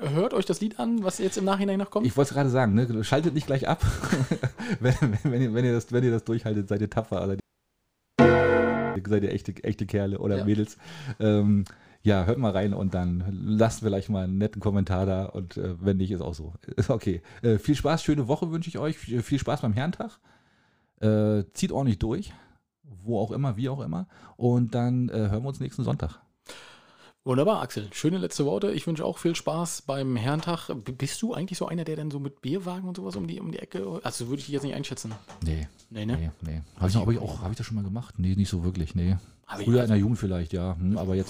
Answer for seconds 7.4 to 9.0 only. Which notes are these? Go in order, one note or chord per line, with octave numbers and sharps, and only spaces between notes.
F#1 F4 B4